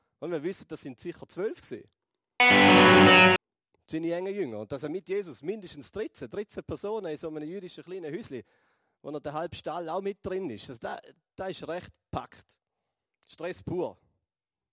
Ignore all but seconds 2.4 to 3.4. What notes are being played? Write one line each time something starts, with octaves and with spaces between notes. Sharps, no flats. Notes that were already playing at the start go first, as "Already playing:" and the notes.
Already playing: B3
G2
F#3
G2
F#3